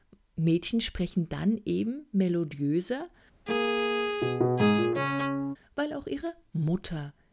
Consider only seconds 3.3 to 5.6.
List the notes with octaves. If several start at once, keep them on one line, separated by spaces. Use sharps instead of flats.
A#3 G#4
B2
B2
G#2 G#4
A#2
C#3 C#4